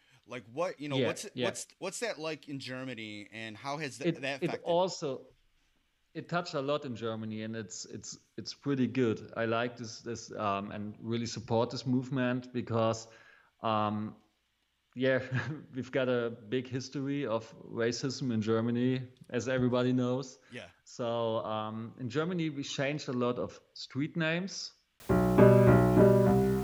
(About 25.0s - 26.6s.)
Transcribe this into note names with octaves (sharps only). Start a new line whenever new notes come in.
B1
B2 G3
B1
B2 G3
C2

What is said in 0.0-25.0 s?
like what you know, yeah, what's yeah. what's what's that like in Germany, and how has th- it, that affected? It also it touched a lot in Germany, and it's it's it's pretty good. I like this this um, and really support this movement because. Um, yeah, we've got a big history of racism in Germany, as everybody knows. Yeah. So um, in Germany, we changed a lot of street names.